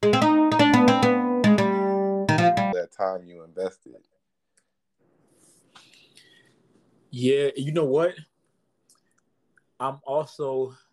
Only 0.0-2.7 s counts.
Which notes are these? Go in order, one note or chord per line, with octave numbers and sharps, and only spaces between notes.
G#3
C4
D#4
D#4
D4
B3
C4
B3
G#3
G3
D#3
F3
G3